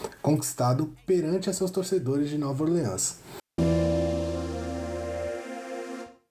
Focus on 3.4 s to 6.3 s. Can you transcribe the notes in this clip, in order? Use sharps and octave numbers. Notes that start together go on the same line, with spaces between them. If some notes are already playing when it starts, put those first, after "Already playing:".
E2 E3 A#3 C4 F4 D5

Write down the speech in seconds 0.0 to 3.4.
conquistado perante seus torcedores de Nova Orleans,